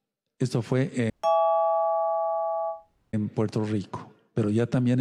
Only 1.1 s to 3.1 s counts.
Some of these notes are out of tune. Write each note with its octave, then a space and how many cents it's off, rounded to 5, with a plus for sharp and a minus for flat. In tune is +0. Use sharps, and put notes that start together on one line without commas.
E5 +0 G#5 +0 D6 -45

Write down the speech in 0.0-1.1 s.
Esto fue